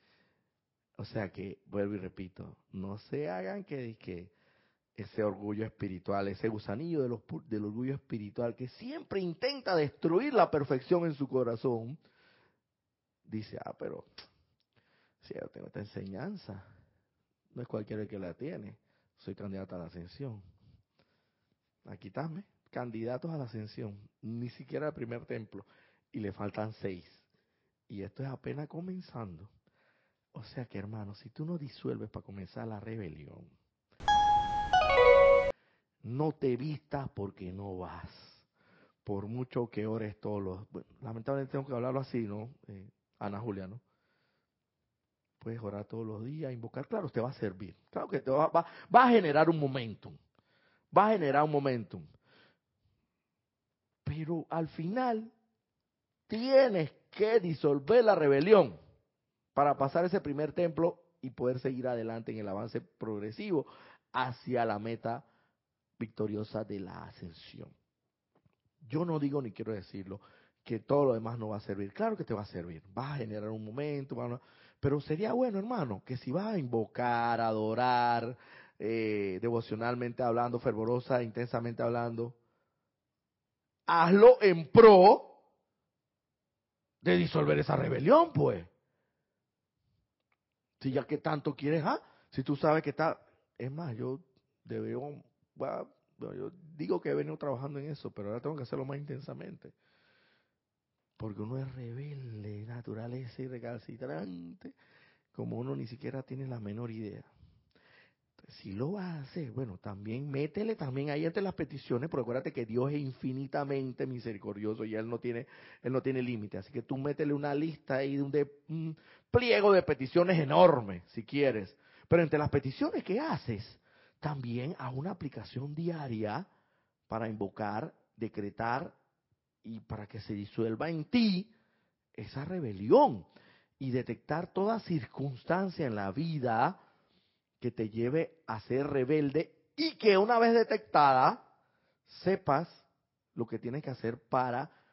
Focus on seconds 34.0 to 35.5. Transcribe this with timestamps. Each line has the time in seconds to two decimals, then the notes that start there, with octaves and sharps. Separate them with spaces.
34.08 G#5
34.73 F#5
34.81 D#5
34.90 C#5
34.97 B4
35.05 C#5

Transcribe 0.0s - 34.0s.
O sea que, vuelvo y repito, no se hagan que, ese orgullo espiritual, ese gusanillo del orgullo espiritual que siempre intenta destruir la perfección en su corazón, dice, ah, pero si yo tengo esta enseñanza, no es cualquiera que la tiene soy candidato a la ascensión. A quitarme, candidatos a la ascensión, ni siquiera al primer templo, y le faltan seis. Y esto es apenas comenzando. O sea que hermano, si tú no disuelves para comenzar la rebelión,